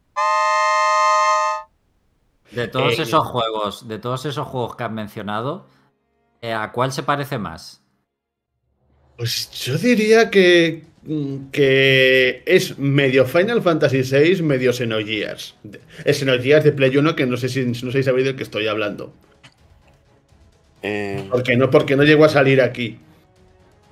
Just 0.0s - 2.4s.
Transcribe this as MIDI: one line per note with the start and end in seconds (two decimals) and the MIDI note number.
0.18 1.57 75
0.18 1.57 81
0.18 1.57 84